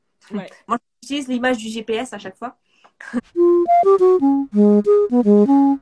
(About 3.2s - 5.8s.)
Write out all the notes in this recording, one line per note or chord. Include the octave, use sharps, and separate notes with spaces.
F4
F5
G4
F#4
C#4
G#3
G#4
B3
G#3
C#4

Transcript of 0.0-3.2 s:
Ouais. moi j'utilise l'image du GPS à chaque fois.